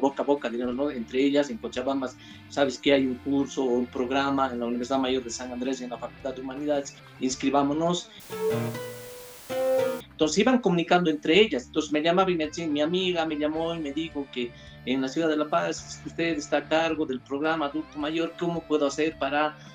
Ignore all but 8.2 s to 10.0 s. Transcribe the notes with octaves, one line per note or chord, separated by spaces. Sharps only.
F#3 A4
A#2 D3 D#3
B4
C4 F4 F#4
E3 B3 A#4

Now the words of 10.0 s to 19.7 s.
Entonces iban comunicando entre ellas. Entonces me llamaba y me decía, mi amiga me llamó y me dijo que en la ciudad de La Paz usted está a cargo del programa adulto mayor, ¿cómo puedo hacer para